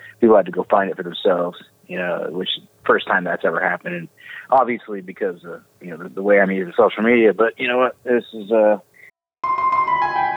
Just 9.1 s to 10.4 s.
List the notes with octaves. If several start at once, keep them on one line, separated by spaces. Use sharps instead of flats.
C6
C6
C6
B5
G#5
G5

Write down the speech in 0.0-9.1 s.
people had to go find it for themselves, you know, which first time that's ever happened, and obviously because of you know the, the way I'm using social media. But you know what, this is uh,